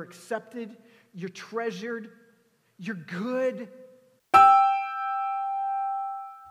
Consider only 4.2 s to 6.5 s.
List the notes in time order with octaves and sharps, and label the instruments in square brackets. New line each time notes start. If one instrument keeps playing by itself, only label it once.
[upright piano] G5 E6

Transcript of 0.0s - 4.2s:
accepted, you're treasured, you're good,